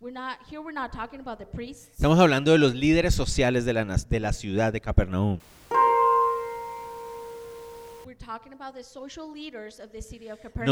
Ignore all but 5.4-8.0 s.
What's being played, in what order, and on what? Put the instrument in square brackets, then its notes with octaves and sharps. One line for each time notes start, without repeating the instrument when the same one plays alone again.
[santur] A#4 C5